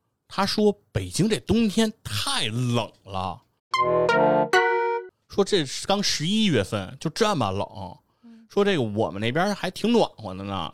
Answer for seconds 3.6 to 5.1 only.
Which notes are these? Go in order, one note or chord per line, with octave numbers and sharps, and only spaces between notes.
E2 B2 C6
D3 F3 A3 A#4
F#4 A#4 F#6 B6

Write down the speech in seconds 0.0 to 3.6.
他说北京这冬天太冷了，